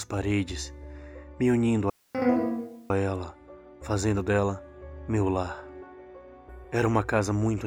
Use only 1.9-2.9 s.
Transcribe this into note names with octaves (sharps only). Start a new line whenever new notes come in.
C4
B3
E4
A#3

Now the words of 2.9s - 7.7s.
a ela, fazendo dela meu lar. Era uma casa muito